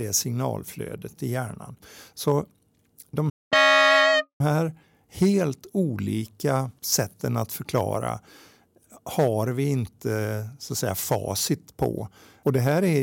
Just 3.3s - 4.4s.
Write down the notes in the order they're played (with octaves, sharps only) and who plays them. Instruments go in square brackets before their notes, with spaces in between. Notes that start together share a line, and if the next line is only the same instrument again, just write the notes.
[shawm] C#4 [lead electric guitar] D#5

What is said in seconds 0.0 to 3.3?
det signalflödet i hjärnan. Så de